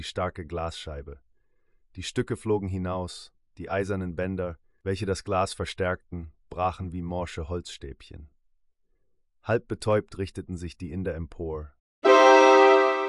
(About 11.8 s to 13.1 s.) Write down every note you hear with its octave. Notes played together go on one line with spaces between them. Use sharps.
D#4 G4 C5 E5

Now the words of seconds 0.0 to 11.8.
starke Glasscheibe. Die Stücke flogen hinaus, die eisernen Bänder, welche das Glas verstärkten, brachen wie morsche Holzstäbchen. Halb betäubt richteten sich die Inder empor,